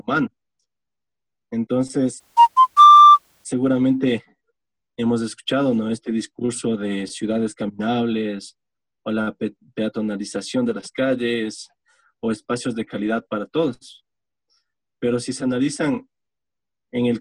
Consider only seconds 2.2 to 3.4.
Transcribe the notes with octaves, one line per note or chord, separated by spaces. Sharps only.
A#5
C6
D6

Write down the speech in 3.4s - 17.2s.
seguramente hemos escuchado ¿no? este discurso de ciudades caminables o la peatonalización de las calles o espacios de calidad para todos. Pero si se analizan en el